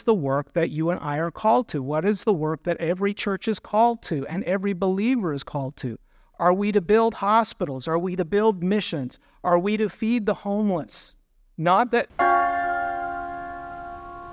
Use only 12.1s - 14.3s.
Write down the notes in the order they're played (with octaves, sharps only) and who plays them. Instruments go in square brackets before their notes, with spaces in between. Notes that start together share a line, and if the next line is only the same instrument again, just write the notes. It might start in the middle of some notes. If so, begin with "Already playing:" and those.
[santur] C#4 F4 G5 [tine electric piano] F5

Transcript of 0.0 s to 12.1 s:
the work that you and I are called to? What is the work that every church is called to and every believer is called to? Are we to build hospitals? Are we to build missions? Are we to feed the homeless? Not that